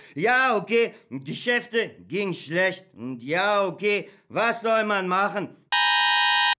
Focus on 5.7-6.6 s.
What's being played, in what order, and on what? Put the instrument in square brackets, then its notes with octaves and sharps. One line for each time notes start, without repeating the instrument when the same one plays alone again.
[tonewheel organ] G#5 A#5 B5 G6 A#6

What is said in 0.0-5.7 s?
Ja, okay, Geschäfte ging schlecht. Und ja, okay, was soll man machen?